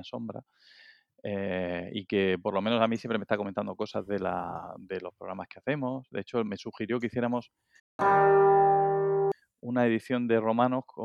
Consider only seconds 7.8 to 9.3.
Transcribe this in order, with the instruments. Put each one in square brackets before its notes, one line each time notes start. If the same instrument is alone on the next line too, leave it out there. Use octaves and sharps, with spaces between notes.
[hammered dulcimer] D#3 G3